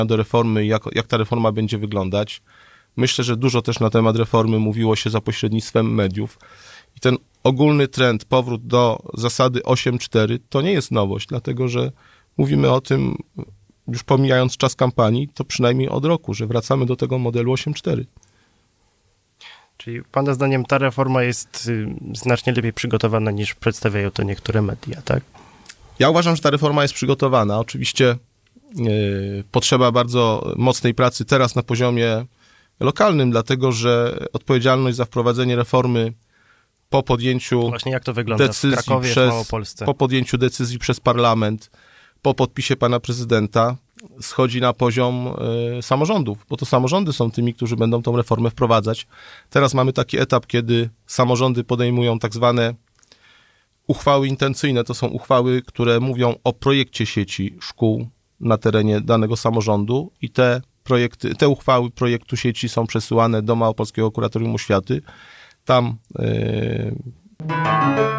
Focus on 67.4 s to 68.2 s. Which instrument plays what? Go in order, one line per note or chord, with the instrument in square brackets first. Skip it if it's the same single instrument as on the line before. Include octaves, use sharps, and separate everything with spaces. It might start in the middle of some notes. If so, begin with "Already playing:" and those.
Already playing: [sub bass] D#3
[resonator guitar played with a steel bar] E3
A2
[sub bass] C#3 [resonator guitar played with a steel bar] C#4
[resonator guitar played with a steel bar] A3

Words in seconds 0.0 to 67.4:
do reformy, jak, jak ta reforma będzie wyglądać. Myślę, że dużo też na temat reformy mówiło się za pośrednictwem mediów. I ten ogólny trend, powrót do zasady 8.4 to nie jest nowość, dlatego że mówimy o tym, już pomijając czas kampanii, to przynajmniej od roku, że wracamy do tego modelu 8.4. Czyli Pana zdaniem ta reforma jest y, znacznie lepiej przygotowana niż przedstawiają to niektóre media, tak? Ja uważam, że ta reforma jest przygotowana. Oczywiście potrzeba bardzo mocnej pracy teraz na poziomie lokalnym, dlatego że odpowiedzialność za wprowadzenie reformy po podjęciu Właśnie jak to wygląda decyzji w Krakowie, przez? Po podjęciu decyzji przez parlament, po podpisie pana prezydenta, schodzi na poziom y, samorządów, bo to samorządy są tymi, którzy będą tą reformę wprowadzać. Teraz mamy taki etap, kiedy samorządy podejmują tak zwane uchwały intencyjne. To są uchwały, które mówią o projekcie sieci szkół na terenie danego samorządu i te projekty, te uchwały projektu sieci są przesyłane do Małopolskiego Kuratorium Oświaty. Tam y,